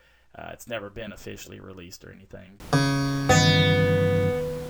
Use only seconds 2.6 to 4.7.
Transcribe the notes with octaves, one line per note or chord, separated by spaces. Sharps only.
C#3
G2 D#3 E3 B3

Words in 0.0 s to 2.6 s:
uh, it's never been officially released or anything.